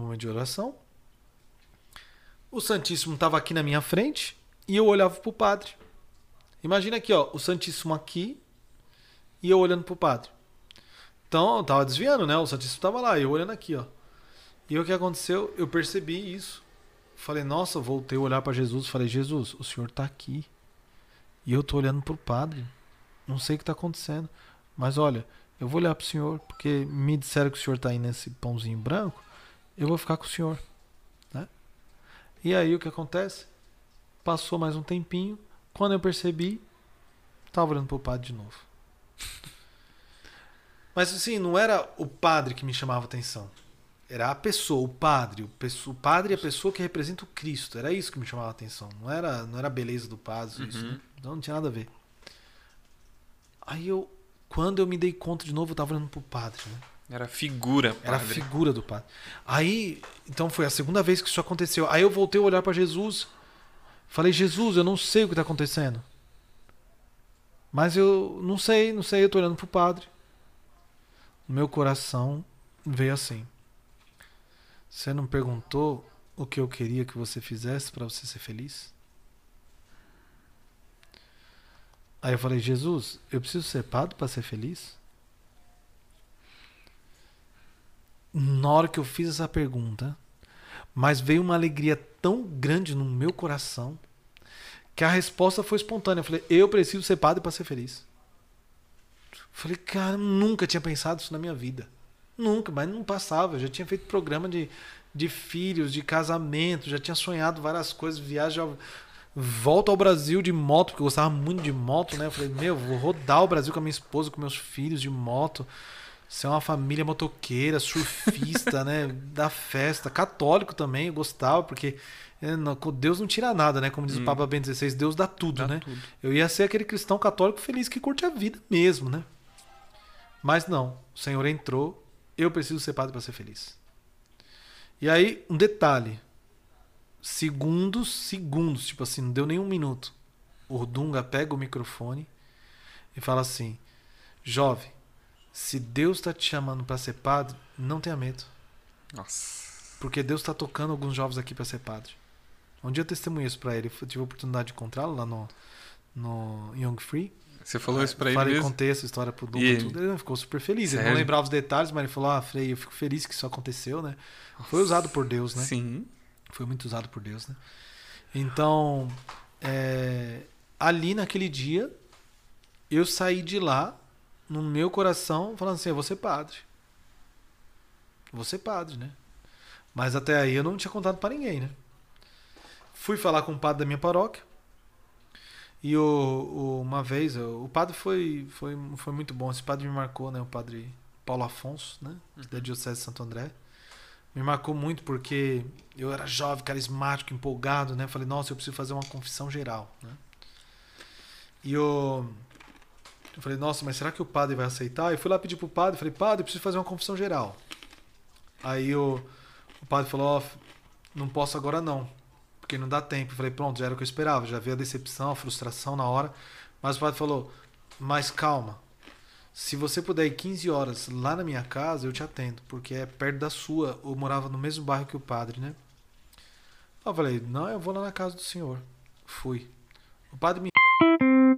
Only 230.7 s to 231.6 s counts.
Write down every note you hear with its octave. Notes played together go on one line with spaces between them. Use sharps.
C6
E4
C4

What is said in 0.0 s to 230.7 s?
momento de oração. O Santíssimo estava aqui na minha frente e eu olhava para o padre. Imagina aqui, ó, o Santíssimo aqui e eu olhando para o padre. Então eu tava desviando, né? O Santíssimo estava lá eu olhando aqui, ó. E o que aconteceu? Eu percebi isso. Falei, nossa, voltei a olhar para Jesus. Falei, Jesus, o Senhor está aqui. E eu tô olhando pro padre. Não sei o que está acontecendo. Mas olha, eu vou olhar pro senhor, porque me disseram que o senhor está aí nesse pãozinho branco. Eu vou ficar com o senhor. Né? E aí o que acontece? Passou mais um tempinho. Quando eu percebi, estava olhando pro padre de novo. Mas assim, não era o padre que me chamava atenção. Era a pessoa, o padre, o, padre e a pessoa que representa o Cristo. Era isso que me chamava a atenção. Não era, não era a beleza do padre, uhum. isso. Né? Então não tinha nada a ver. Aí eu, quando eu me dei conta de novo, eu tava olhando pro padre, né? Era a figura, padre. Era a figura do padre. Aí, então foi a segunda vez que isso aconteceu. Aí eu voltei a olhar para Jesus. Falei, Jesus, eu não sei o que está acontecendo. Mas eu não sei, não sei, eu tô olhando pro padre. O meu coração veio assim. Você não perguntou o que eu queria que você fizesse para você ser feliz? Aí eu falei, Jesus, eu preciso ser padre para ser feliz? Na hora que eu fiz essa pergunta, mas veio uma alegria tão grande no meu coração que a resposta foi espontânea. Eu falei, eu preciso ser padre para ser feliz. Eu falei, cara, nunca tinha pensado isso na minha vida. Nunca, mas não passava. Eu já tinha feito programa de, de filhos, de casamento, já tinha sonhado várias coisas, viagem. Volto ao Brasil de moto, porque eu gostava muito de moto, né? Eu falei, meu, vou rodar o Brasil com a minha esposa, com meus filhos de moto. Ser uma família motoqueira, surfista, né? Da festa. Católico também, eu gostava, porque é, Deus não tira nada, né? Como diz hum. o Papa Bento XVI, Deus dá tudo, dá né? Tudo. Eu ia ser aquele cristão católico feliz que curte a vida mesmo, né? Mas não, o Senhor entrou eu preciso ser padre para ser feliz. E aí, um detalhe. Segundos, segundos, tipo assim, não deu nem um minuto. O Dunga pega o microfone e fala assim: Jovem, se Deus está te chamando para ser padre, não tenha medo. Nossa. Porque Deus está tocando alguns jovens aqui para ser padre. Um dia eu testemunhei isso para ele. Eu tive a oportunidade de encontrá-lo lá no, no Young Free. Você falou isso pra ele Falei, mesmo? contei essa história pro Dumbo e tudo. Ele ficou super feliz. Sério? Ele não lembrava os detalhes, mas ele falou, ah, Frei, eu fico feliz que isso aconteceu, né? Foi usado por Deus, né? Sim. Foi muito usado por Deus, né? Então, é, ali naquele dia, eu saí de lá, no meu coração, falando assim, eu vou ser padre. Vou ser padre, né? Mas até aí eu não tinha contado para ninguém, né? Fui falar com o padre da minha paróquia. E o, o, uma vez, o padre foi, foi, foi muito bom. Esse padre me marcou, né? O padre Paulo Afonso, né? Uhum. Da Diocese de Santo André. Me marcou muito porque eu era jovem, carismático, empolgado, né? Falei, nossa, eu preciso fazer uma confissão geral, né? E eu, eu falei, nossa, mas será que o padre vai aceitar? Eu fui lá pedir pro padre, falei, padre, eu preciso fazer uma confissão geral. Aí o, o padre falou, ó, oh, não posso agora não porque não dá tempo. Eu falei, pronto, já era o que eu esperava, já veio a decepção, a frustração na hora. Mas o padre falou, mas calma, se você puder ir 15 horas lá na minha casa, eu te atendo, porque é perto da sua. Eu morava no mesmo bairro que o padre, né? Eu falei, não, eu vou lá na casa do senhor. Fui. O padre me